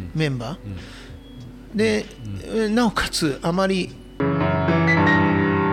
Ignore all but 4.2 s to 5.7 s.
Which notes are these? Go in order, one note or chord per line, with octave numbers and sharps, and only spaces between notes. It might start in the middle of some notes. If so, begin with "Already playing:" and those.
Already playing: F#2 C#3 E3
F#2
E3
B6
G2
A#6